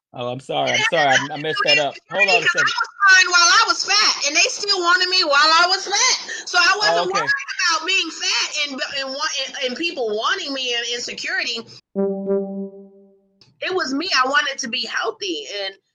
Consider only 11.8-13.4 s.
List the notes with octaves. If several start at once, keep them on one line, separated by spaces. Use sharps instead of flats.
G3
G3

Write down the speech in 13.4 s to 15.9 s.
It was me. I wanted to be healthy, and